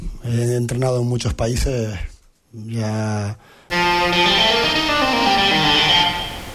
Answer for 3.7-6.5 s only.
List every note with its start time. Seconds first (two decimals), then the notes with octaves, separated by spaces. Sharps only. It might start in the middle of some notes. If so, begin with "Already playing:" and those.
Already playing: F3
4.13 F3
4.26 G3
4.38 A3
4.50 A#3
4.63 D#4
4.75 D#4
4.89 D4
5.01 C4
5.13 A#3
5.26 G3
5.38 G3
5.51 D#3
5.64 D3
5.76 D#3
5.88 F3